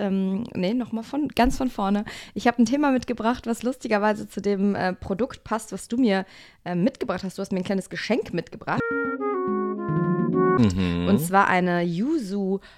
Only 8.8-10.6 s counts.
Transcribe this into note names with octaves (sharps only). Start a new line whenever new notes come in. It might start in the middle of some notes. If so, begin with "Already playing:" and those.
Already playing: A#4
C#4
C4
G#4
F#4
G#3
F4
D#3
F3
F#3
A#3
C#4 F#4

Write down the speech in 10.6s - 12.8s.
Und zwar eine Yuzu